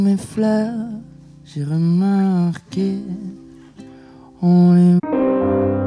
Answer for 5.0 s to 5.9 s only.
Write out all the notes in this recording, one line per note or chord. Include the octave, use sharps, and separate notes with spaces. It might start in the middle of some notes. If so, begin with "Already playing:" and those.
D#4
G3 C4
G2
G3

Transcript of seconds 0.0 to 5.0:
mes fleurs, j'ai remarqué. On les